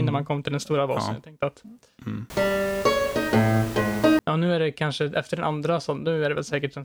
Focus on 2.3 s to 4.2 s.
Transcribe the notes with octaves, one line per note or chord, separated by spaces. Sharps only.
G3
C#5
D#4
A2
G#2
D#4